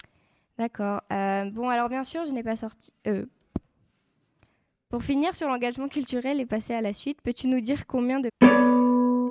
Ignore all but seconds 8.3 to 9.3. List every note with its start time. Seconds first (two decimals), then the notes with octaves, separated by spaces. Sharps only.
8.42 B3 A4 C#5 D5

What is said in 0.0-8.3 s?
D'accord. Euh, bon, alors bien sûr, je n'ai pas sorti. Euh, pour finir sur l'engagement culturel et passer à la suite, peux-tu nous dire combien de